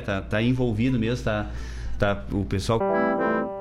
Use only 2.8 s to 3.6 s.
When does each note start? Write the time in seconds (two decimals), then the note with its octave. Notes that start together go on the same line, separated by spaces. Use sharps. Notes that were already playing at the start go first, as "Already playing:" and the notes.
Already playing: G3
2.89 E3 A3 C4 E4
3.17 F2 E3 A3 C4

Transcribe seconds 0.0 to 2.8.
tá, tá envolvido mesmo, tá, tá o pessoal